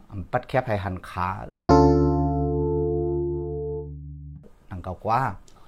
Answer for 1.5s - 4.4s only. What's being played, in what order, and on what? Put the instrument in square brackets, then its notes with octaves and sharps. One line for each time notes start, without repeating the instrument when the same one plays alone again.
[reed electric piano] D2 D3 C#4 [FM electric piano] F4 A4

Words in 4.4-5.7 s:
หลังเก่ากว่า